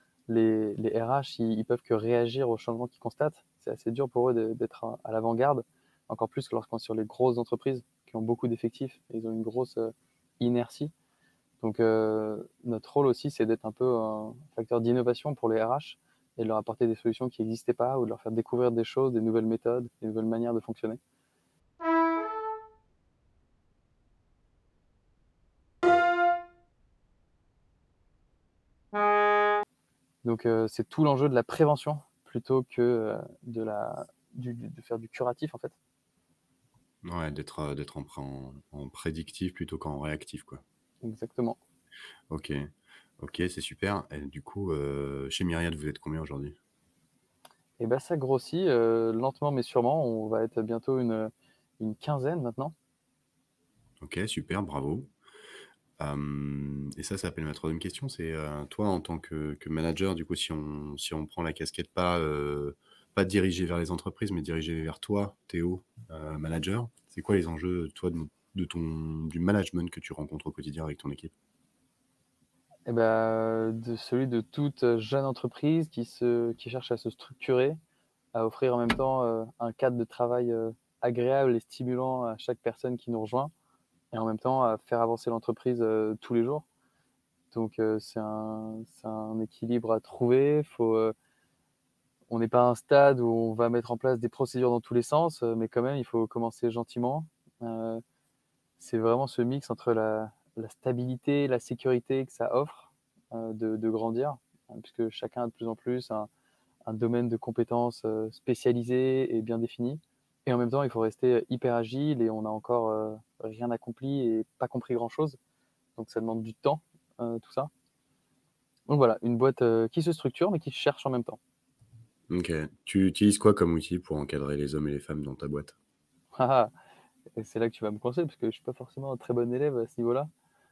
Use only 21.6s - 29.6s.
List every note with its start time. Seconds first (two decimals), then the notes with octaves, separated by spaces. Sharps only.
21.80 E4
22.16 A4
25.83 F4
28.94 G#3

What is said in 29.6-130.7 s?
Donc euh, c'est tout l'enjeu de la prévention plutôt que de, la, de faire du curatif en fait. Ouais, d'être en, en prédictif plutôt qu'en réactif quoi. Exactement. Ok, ok, c'est super. Et du coup, euh, chez Myriad, vous êtes combien aujourd'hui? Et ben ça grossit euh, lentement mais sûrement. On va être bientôt une, une quinzaine maintenant. Ok, super, bravo. Euh, et ça, ça appelle ma troisième question. C'est toi, en tant que, que manager, du coup, si on, si on prend la casquette pas pas dirigé vers les entreprises, mais dirigé vers toi, Théo, manager. C'est quoi les enjeux, toi, de, ton, du management que tu rencontres au quotidien avec ton équipe eh ben, de celui de toute jeune entreprise qui, se, qui cherche à se structurer, à offrir en même temps un cadre de travail agréable et stimulant à chaque personne qui nous rejoint, et en même temps à faire avancer l'entreprise tous les jours. Donc euh, c'est un, un, équilibre à trouver. Faut, euh, on n'est pas à un stade où on va mettre en place des procédures dans tous les sens, euh, mais quand même, il faut commencer gentiment. C'est vraiment ce mix entre la, la, stabilité, la sécurité que ça offre de, de, grandir, hein, puisque chacun a de plus en plus un, un domaine de compétences spécialisé et bien défini. Et en même temps, il faut rester hyper agile et on n'a encore rien accompli et pas compris grand-chose. Donc ça demande du temps euh, tout ça. Donc voilà, une boîte euh, qui se structure mais qui cherche en même temps. Ok. Tu utilises quoi comme outil pour encadrer les hommes et les femmes dans ta boîte? ah. C'est là que tu vas me conseiller parce que je ne suis pas forcément un très bon élève à ce niveau-là.